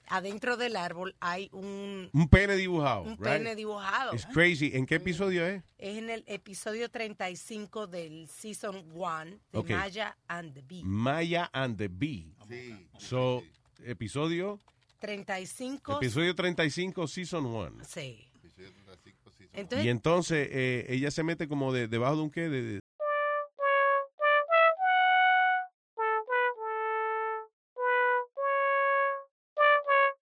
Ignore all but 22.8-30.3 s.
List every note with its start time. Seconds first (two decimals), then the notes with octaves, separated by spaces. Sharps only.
23.00 D5
23.60 C#5
24.20 D5
24.50 E5
24.79 F#5
25.98 A4
26.28 B4
26.58 A4
27.78 B4
28.38 C#5
29.57 D5
29.87 C#5